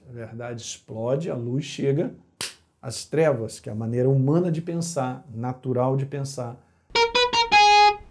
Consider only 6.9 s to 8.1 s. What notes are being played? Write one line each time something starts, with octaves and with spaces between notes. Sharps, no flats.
A#4
B4
A#4
G#4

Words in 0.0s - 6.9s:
A verdade explode, a luz chega, as trevas, que é a maneira humana de pensar, natural de pensar,